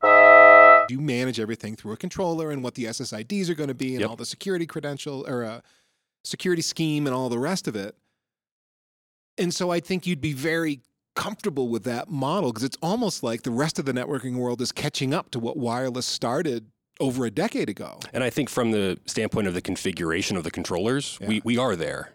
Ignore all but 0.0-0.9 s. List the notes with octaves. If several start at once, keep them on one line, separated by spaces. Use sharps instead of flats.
G#2 D#5 E5